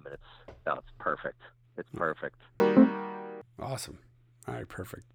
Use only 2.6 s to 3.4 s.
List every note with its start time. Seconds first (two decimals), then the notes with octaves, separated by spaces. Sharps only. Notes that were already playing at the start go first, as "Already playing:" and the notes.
Already playing: D#3 G3 A#3 F#4
2.77 A3 C4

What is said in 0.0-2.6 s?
And it's, oh, it's perfect. It's perfect.